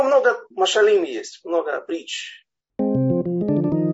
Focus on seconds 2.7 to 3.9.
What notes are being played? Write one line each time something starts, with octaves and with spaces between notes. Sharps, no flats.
G#3 C4
C3
F3
F3
G#3
D3 D4
F3
D4
D#3 F3 D#4